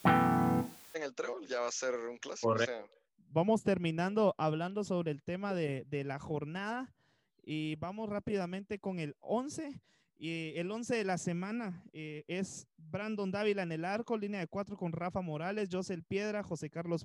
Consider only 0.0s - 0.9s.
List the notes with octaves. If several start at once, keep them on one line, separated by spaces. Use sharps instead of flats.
F#2 B2 E3 A3 B3 G5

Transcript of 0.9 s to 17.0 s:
en el trébol, ya va a ser un clásico. Vamos terminando hablando sobre el tema de, de la jornada y vamos rápidamente con el 11 y el 11 de la semana eh, es Brandon Dávila en el arco, línea de cuatro con Rafa Morales, José Piedra, José Carlos